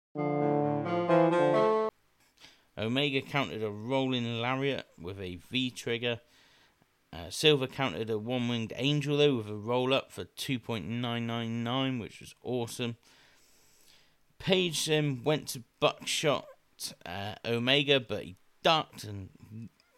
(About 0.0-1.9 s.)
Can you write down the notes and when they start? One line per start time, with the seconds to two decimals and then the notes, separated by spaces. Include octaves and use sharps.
0.16 D3 F3
0.39 A2
0.62 A2
0.85 F3
1.08 E3 F3
1.31 F3
1.38 D3
1.54 A3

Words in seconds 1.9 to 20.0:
Omega countered a rolling lariat with a V trigger. Uh, Silver countered a one winged angel though with a roll up for 2.999, which was awesome. Page then went to buckshot uh, Omega, but he ducked and